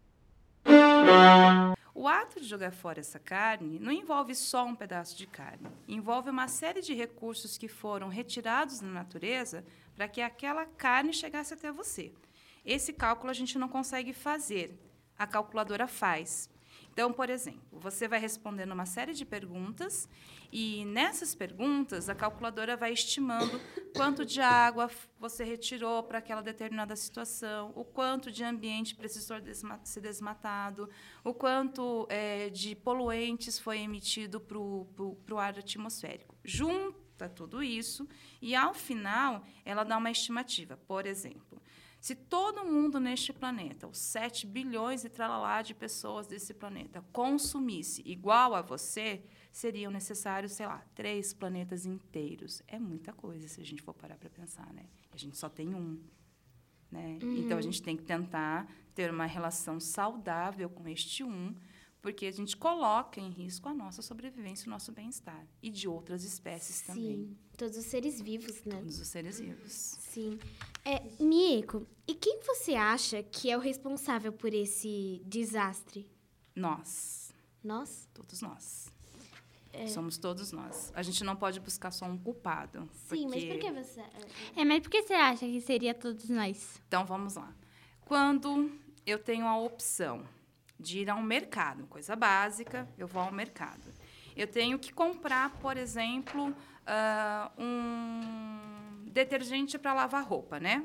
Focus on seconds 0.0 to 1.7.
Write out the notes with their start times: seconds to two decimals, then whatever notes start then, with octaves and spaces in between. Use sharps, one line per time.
0.68 D4
1.05 F#3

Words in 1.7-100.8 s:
O ato de jogar fora essa carne não envolve só um pedaço de carne, envolve uma série de recursos que foram retirados da natureza para que aquela carne chegasse até você. Esse cálculo a gente não consegue fazer, a calculadora faz. Então, por exemplo, você vai respondendo uma série de perguntas e nessas perguntas a calculadora vai estimando quanto de água você retirou para aquela determinada situação, o quanto de ambiente precisou ser desmatado, o quanto é, de poluentes foi emitido para o ar atmosférico. Junta tudo isso e, ao final, ela dá uma estimativa. Por exemplo, se todo mundo neste planeta, os 7 bilhões e tralalá de pessoas desse planeta, consumisse igual a você, seriam necessários, sei lá, três planetas inteiros. É muita coisa se a gente for parar para pensar, né? A gente só tem um. Né? Uhum. Então, a gente tem que tentar ter uma relação saudável com este um, porque a gente coloca em risco a nossa sobrevivência, o nosso bem-estar. E de outras espécies Sim, também. Sim, todos os seres vivos, né? Todos os seres vivos. Sim. É, Mieko, e quem você acha que é o responsável por esse desastre? Nós. Nós? Todos nós. É. Somos todos nós. A gente não pode buscar só um culpado. Sim, porque... mas por que você... É, mas por que você acha que seria todos nós? Então, vamos lá. Quando eu tenho a opção de ir ao mercado, coisa básica, eu vou ao mercado. Eu tenho que comprar, por exemplo, uh, um detergente para lavar roupa, né?